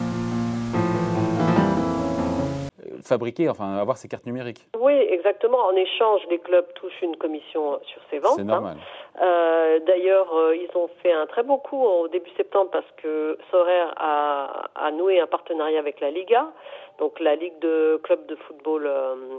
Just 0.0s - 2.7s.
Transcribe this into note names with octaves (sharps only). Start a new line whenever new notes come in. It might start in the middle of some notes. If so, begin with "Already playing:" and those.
Already playing: A#2 F3
A#2
A#2
A#2
A2 F3
E3
A2
E3 A#3
F3
F2 E3 G3
F2 E3
C#4
F2
C#3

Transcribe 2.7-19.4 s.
fabriquer, enfin avoir ses cartes numériques. Oui, exactement. En échange, les clubs touchent une commission sur ces ventes. C'est normal. Hein. Euh, D'ailleurs, euh, ils ont fait un très beau coup au début septembre parce que Sorer a, noué un partenariat avec la Liga donc la Ligue de clubs de football euh,